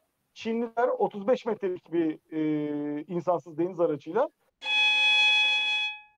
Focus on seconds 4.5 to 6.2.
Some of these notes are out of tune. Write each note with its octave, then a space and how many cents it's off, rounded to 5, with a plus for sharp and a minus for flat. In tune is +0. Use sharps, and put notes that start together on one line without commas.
G#5 +30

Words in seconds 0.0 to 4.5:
Çinliler 35 metrelik bir e, insansız deniz aracıyla